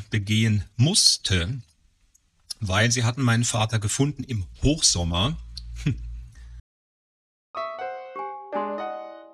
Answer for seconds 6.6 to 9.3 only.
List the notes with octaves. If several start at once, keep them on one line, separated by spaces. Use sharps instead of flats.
E5 C#6 D#6
C5 F#5
G4 G#5
G#3 D4 D5 G#5 C6
E4 D#5 F#5